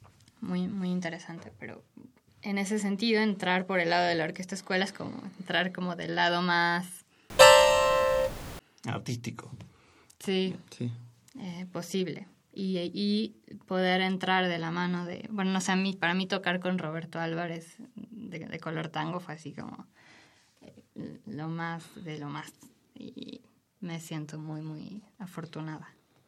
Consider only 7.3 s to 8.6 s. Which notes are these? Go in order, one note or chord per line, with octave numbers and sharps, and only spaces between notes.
C5 D5 E5 A5 A#5 C6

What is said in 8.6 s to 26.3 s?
Artístico. sí, Sí. eh, posible y, y poder entrar de la mano de bueno no sé a mí para mí tocar con Roberto Álvarez de, de color tango fue así como eh, lo más de lo más y me siento muy muy afortunada.